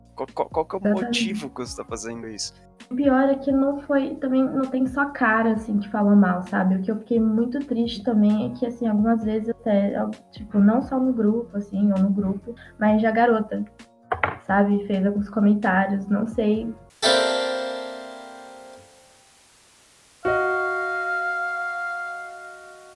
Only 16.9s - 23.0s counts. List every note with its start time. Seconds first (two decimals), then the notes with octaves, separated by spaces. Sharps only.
17.03 A#3 C4 D4 E4 G4 A4
20.25 F#4 D#5 F5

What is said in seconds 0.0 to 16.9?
Qual, qual, qual é o motivo que você tá fazendo isso? O pior é que não foi, também não tem só cara, assim, que fala mal, sabe? O que eu fiquei muito triste também é que, assim, algumas vezes até, tipo, não só no grupo, assim, ou no grupo, mas já garota, sabe? Fez alguns comentários, não sei